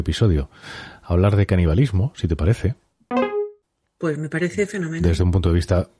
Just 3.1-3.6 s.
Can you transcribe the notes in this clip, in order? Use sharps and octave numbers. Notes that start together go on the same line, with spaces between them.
B3
C5
G#4